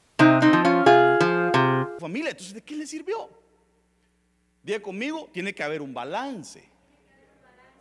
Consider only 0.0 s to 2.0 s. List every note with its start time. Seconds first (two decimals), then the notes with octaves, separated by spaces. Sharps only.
0.19 C3 C4 D#4
0.42 C4 D#4
0.53 F3
0.65 C#4 F4
0.86 C3 F4 G#4
1.21 F3
1.54 C3